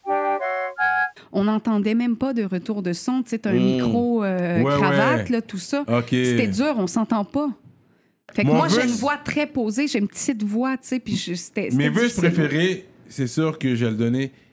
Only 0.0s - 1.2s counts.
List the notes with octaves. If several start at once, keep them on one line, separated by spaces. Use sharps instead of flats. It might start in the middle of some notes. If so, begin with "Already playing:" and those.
D4 G4 G5
F#4 C#5 E5 C6
F#5 G#5 F6 G#6